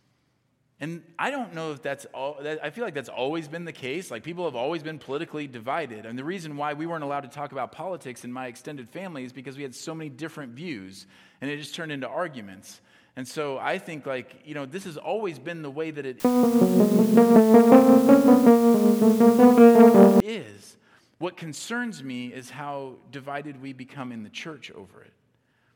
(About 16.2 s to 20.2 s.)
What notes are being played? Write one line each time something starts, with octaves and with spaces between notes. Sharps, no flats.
B3
A#3
F#3
G#3
A3
A#3
A3
A#3
C4
C#4
B3
A#3
G#3
A3
A#3
B3
A#3
A3
G3